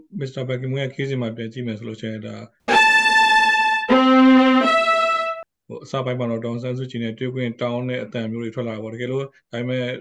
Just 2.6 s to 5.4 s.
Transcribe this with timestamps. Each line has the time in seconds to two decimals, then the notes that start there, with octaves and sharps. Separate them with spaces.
2.72 A5
3.90 C4
4.67 E5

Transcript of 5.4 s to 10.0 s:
ဟိုအစပိုင်းမှာတော့တောင်ဆန်းစုကြည်နဲ့တွေ့ခွင့်တောင်းတဲ့အတန်မျိုးတွေထွက်လာတာပေါ့တကယ်လို့ဒါပေမဲ့